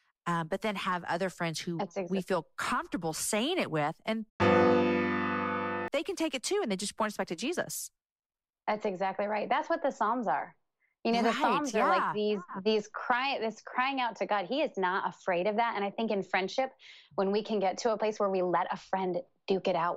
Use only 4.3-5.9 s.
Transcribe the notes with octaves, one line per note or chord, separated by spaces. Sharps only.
G2 F3 B3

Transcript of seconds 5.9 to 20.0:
they can take it too, and they just point us back to Jesus. That's exactly right. That's what the Psalms are. You know, the Right, Psalms are like these these cry this crying out to God. He is not afraid of that. And I think in friendship, when we can get to a place where we let a friend duke it out